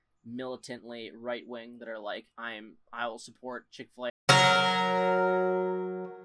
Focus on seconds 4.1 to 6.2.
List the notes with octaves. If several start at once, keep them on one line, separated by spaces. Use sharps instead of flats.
F#3 A#4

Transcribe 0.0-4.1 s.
militantly right wing that are like, I'm I will support Chick Fil A.